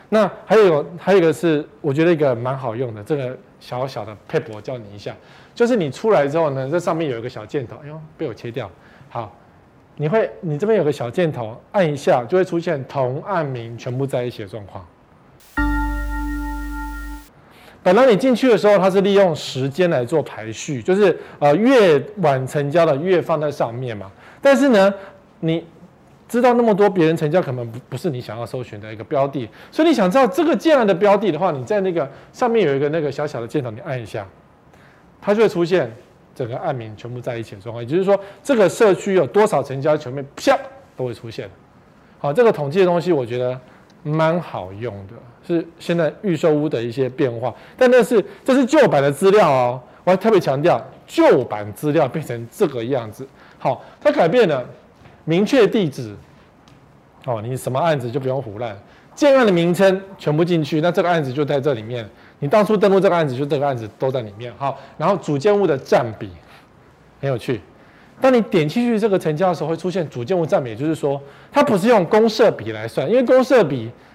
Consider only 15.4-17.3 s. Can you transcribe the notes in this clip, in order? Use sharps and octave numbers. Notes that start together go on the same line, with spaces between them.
G1 D4 A5 F6 A#6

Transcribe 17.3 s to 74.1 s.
本来你进去的时候，它是利用时间来做排序，就是呃越晚成交的越放在上面嘛。但是呢，你知道那么多别人成交可能不不是你想要搜寻的一个标的，所以你想知道这个这样的标的的话，你在那个上面有一个那个小小的箭头，你按一下，它就会出现。整个案名全部在一起的状况，也就是说，这个社区有多少成交，全面啪都会出现。好，这个统计的东西我觉得蛮好用的，是现在预售屋的一些变化。但那是这是旧版的资料哦，我还特别强调，旧版资料变成这个样子。好，它改变了明确地址。哦，你什么案子就不用胡乱，建案的名称全部进去，那这个案子就在这里面。你当初登录这个案子，就这个案子都在里面。好，然后主建物的占比很有趣。当你点进去这个成交的时候，会出现主建物占比，也就是说，它不是用公设比来算，因为公设比